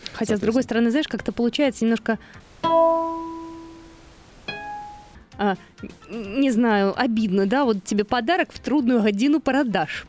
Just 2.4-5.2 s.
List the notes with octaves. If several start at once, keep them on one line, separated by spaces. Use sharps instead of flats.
E4
G#5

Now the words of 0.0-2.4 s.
Хотя, с другой стороны, знаешь, как-то получается немножко